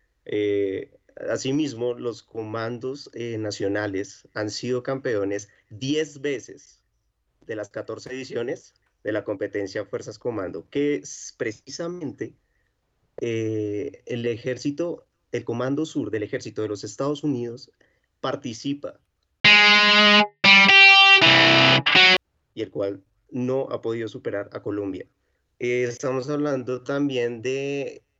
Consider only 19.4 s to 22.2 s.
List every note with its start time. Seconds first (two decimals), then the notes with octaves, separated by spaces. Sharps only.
19.45 G#3
20.45 G3
20.70 G4
21.22 C2 E3
21.96 F#3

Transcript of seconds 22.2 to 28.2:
y el cual no ha podido superar a Colombia. Eh, estamos hablando también de